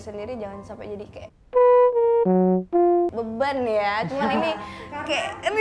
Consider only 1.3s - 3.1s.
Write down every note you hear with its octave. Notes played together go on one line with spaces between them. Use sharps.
B4
A#4
F#3
F4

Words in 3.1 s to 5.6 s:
beban ya. Cuman ini kayak ini